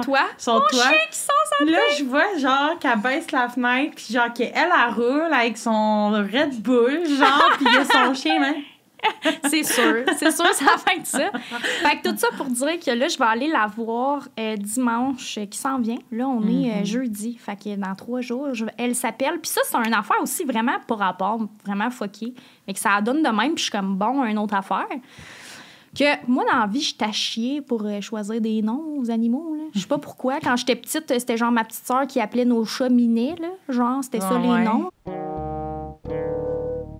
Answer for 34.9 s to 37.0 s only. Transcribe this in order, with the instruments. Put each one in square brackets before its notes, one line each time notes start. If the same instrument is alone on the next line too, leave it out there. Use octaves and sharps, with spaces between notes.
[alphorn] D#3 [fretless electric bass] F#3
[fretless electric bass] C#2
[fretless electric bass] D1 D#3 [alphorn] D3 [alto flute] B4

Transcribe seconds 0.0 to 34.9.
toit. Son Mon toit. chien qui sort sa Là, je vois, genre, qu'elle baisse la fenêtre, puis genre, qu'elle, elle roule avec son Red Bull, genre, puis il y a son chien, hein. C'est sûr, c'est sûr, ça va être ça. Fait que tout ça pour dire que là, je vais aller la voir euh, dimanche euh, qui s'en vient. Là, on est euh, jeudi. Fait que dans trois jours, je- elle s'appelle. Puis ça, c'est une affaire aussi vraiment pour rapport, vraiment fucké. Fait que ça donne de même, puis je suis comme bon, une autre affaire. Que moi, dans la vie, je à chier pour euh, choisir des noms aux animaux. là. Je sais pas pourquoi. Quand j'étais petite, euh, c'était genre ma petite sœur qui appelait nos chats Minet. Là. Genre, c'était ça Ah les ouais. noms.